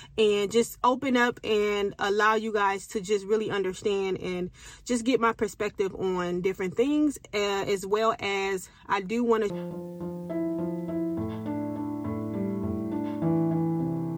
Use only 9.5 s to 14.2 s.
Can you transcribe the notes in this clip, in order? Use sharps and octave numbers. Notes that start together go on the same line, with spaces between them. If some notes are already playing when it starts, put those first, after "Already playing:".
Already playing: F3
F3
F3
E4
F3
E4
A2
D4
D4
A2
G3
A2
D4
E3
E3
C3